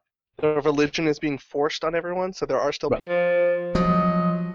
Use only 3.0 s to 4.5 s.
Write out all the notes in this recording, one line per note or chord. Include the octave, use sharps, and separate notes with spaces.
F3
F3 F#3 D#5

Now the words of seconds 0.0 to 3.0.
the religion is being forced on everyone. So there are still Right.